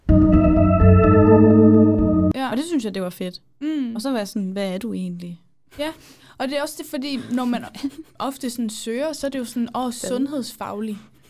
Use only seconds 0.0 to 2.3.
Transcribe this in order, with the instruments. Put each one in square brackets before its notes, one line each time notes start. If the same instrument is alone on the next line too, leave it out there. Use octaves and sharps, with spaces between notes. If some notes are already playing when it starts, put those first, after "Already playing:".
[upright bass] F#2 [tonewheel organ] D#4
[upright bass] F#2
[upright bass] E2 [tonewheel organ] E5
[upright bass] E2
[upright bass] F#2 [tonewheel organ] E5
[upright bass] F#2 [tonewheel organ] A4
[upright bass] G#2 [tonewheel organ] D#4
[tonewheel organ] A3
D#4
D#4
[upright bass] F#2 [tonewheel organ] D#4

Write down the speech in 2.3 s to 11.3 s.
Ja. Og det synes jeg, det var fedt. mm. Og så var jeg sådan, hvad er du egentlig? Og det er også det, fordi når man ofte sådan søger, så er det jo sådan, åh, sundhedsfaglig.